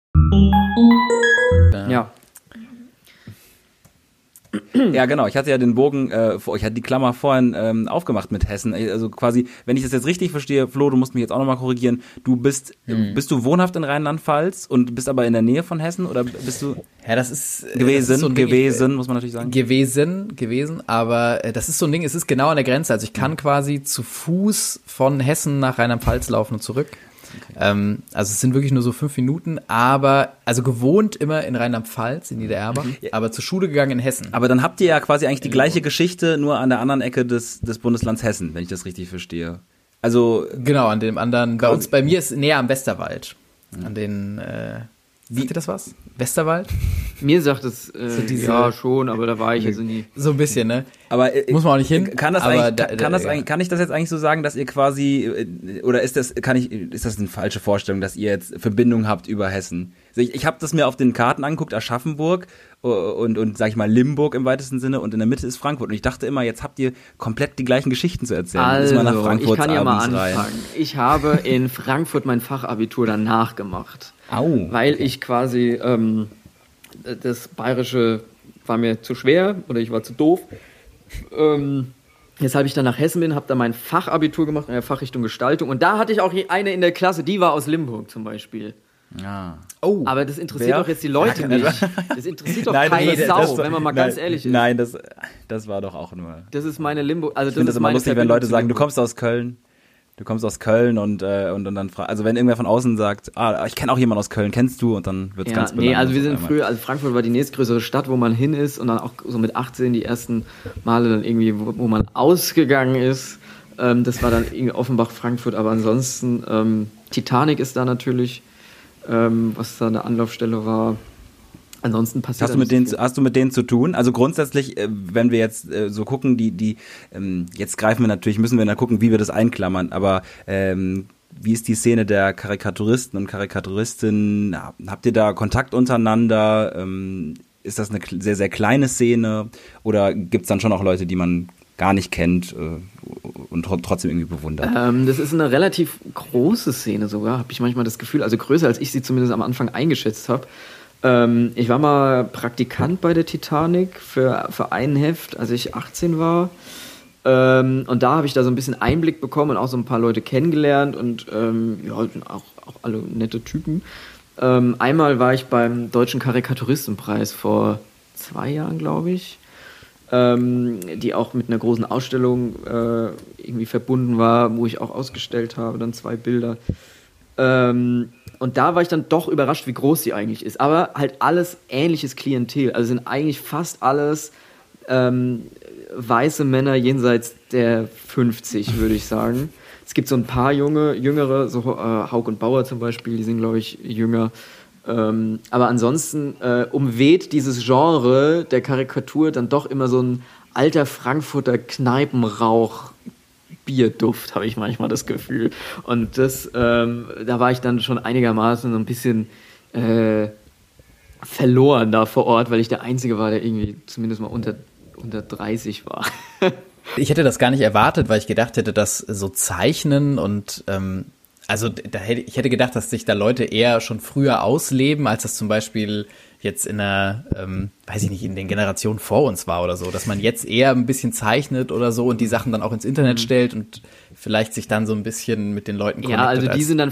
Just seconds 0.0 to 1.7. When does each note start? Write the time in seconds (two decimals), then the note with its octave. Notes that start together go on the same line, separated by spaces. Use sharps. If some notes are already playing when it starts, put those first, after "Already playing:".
0.15 D#2
0.32 G3
0.53 G#5
0.77 A#3
0.91 B5
1.10 A#4
1.23 G#6
1.38 B4
1.51 F2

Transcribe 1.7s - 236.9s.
anstrengend. Ja. Ja, genau. Ich hatte ja den Bogen, äh, ich hatte die Klammer vorhin ähm, aufgemacht mit Hessen. Also quasi, wenn ich das jetzt richtig verstehe, Flo, du musst mich jetzt auch nochmal korrigieren. Du bist, Hm. bist du wohnhaft in Rheinland-Pfalz und bist aber in der Nähe von Hessen oder bist du Ja, das ist äh, gewesen? das ist so Ding, gewesen, muss man natürlich sagen. gewesen, gewesen, aber äh, das ist so ein Ding, es ist genau an der Grenze. Also ich kann quasi zu Fuß von Hessen nach Rheinland-Pfalz laufen und zurück. Ähm, also es sind wirklich nur so fünf Minuten, aber also gewohnt immer in Rheinland-Pfalz, in Niedererbach, aber zur Schule gegangen in Hessen. aber dann habt ihr ja quasi eigentlich die gleiche Geschichte, nur an der anderen Ecke des, des Bundeslands Hessen, wenn ich das richtig verstehe. Also, Genau, an dem anderen. Bei uns, bei mir ist näher am Westerwald. An den, äh, wie dir das was? Westerwald? Mir sagt es, äh, diese- ja schon, aber da war ich also nie. So ein bisschen, ne? aber äh, Muss man auch nicht hin, Kann das, eigentlich, da- kann, da- kann, das ja. eigentlich, kann ich das jetzt eigentlich so sagen, dass ihr quasi äh, oder ist das kann ich ist das eine falsche Vorstellung, dass ihr jetzt Verbindung habt über Hessen? Ich ich habe das mir auf den Karten angeguckt, Aschaffenburg äh, und und sag ich mal Limburg im weitesten Sinne und in der Mitte ist Frankfurt und ich dachte immer, jetzt habt ihr komplett die gleichen Geschichten zu erzählen. Also, ich kann ja mal anfangen. rein. Ich habe in Frankfurt mein Fachabitur danach gemacht. Au. weil ich quasi ähm, das Bayerische war mir zu schwer oder ich war zu doof. Ähm, weshalb ich dann nach Hessen bin, habe da mein Fachabitur gemacht in der Fachrichtung Gestaltung und da hatte ich auch eine in der Klasse, die war aus Limburg zum Beispiel. Ja. Oh, Aber das interessiert Wer? doch jetzt die Leute nicht. Das interessiert doch Nein, das keine ist- Sau, das wenn man mal nein, ganz ehrlich ist. Nein, das das war doch auch nur Das ist meine Limburg. Also Ich finde das das ist immer meine lustig, wenn Leute sagen, du kommst aus Köln. Du kommst aus Köln und, äh, und, und dann fra- also wenn irgendwer von außen sagt, ah, ich kenne auch jemanden aus Köln, kennst du? Und dann wird's Ja, ganz nee, also wir sind früher, also Frankfurt war die nächstgrößere Stadt, wo man hin ist und dann auch so mit 18 die ersten Male dann irgendwie, wo, wo man ausgegangen ist. Ähm, das war dann irgendwie Offenbach, Frankfurt, aber ansonsten ähm, Titanic ist da natürlich, ähm, was da eine Anlaufstelle war. Ansonsten passiert Hast du, mit denen, viel. hast du mit denen zu tun? Also grundsätzlich, äh, wenn wir jetzt äh, so gucken, die, die, ähm, jetzt greifen wir natürlich, müssen wir dann gucken, wie wir das einklammern, aber ähm, wie ist die Szene der Karikaturisten und Karikaturistinnen? Habt ihr da Kontakt untereinander? Ähm, ist das eine sehr, sehr kleine Szene? Oder gibt's dann schon auch Leute, die man gar nicht kennt äh, und tro trotzdem irgendwie bewundert? Ähm, das ist eine relativ große Szene sogar, habe ich manchmal das Gefühl. Also größer, als ich sie zumindest am Anfang eingeschätzt habe. Ähm, ich war mal Praktikant bei der Titanic für, für ein Heft, als ich 18 war. Ähm, und da habe ich da so ein bisschen Einblick bekommen und auch so ein paar Leute kennengelernt und ähm, ja, auch, auch alle nette Typen. Ähm, einmal war ich beim Deutschen Karikaturistenpreis vor zwei Jahren, glaube ich ähm, die auch mit einer großen Ausstellung äh, irgendwie verbunden war, wo ich auch ausgestellt habe, dann zwei Bilder. Ähm, und da war ich dann doch überrascht, wie groß sie eigentlich ist. Aber halt alles ähnliches Klientel. Also sind eigentlich fast alles ähm, weiße Männer jenseits der 50, würde ich sagen. Es gibt so ein paar junge, jüngere, so äh, Haug und Bauer zum Beispiel, die sind, glaube ich, jünger. Ähm, aber ansonsten äh, umweht dieses Genre der Karikatur dann doch immer so ein alter Frankfurter Kneipenrauch. Bierduft, habe ich manchmal das Gefühl. Und das, ähm, da war ich dann schon einigermaßen so ein bisschen äh, verloren da vor Ort, weil ich der Einzige war, der irgendwie zumindest mal unter, unter 30 war. Ich hätte das gar nicht erwartet, weil ich gedacht hätte, dass so Zeichnen und ähm, also da hätte, ich hätte gedacht, dass sich da Leute eher schon früher ausleben, als das zum Beispiel jetzt in der, ähm, weiß ich nicht, in den Generationen vor uns war oder so, dass man jetzt eher ein bisschen zeichnet oder so und die Sachen dann auch ins Internet stellt und vielleicht sich dann so ein bisschen mit den Leuten Ja, also die als- sind dann